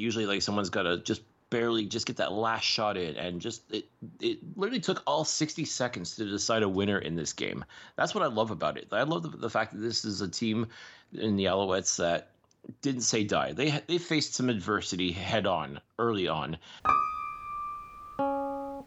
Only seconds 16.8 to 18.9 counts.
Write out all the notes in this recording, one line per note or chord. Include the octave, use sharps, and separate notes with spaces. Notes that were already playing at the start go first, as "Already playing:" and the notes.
D6 D#6
C#4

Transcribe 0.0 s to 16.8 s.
Usually, like someone's got to just barely just get that last shot in, and just it it literally took all 60 seconds to decide a winner in this game. That's what I love about it. I love the, the fact that this is a team in the Alouettes that didn't say die. They they faced some adversity head on early on,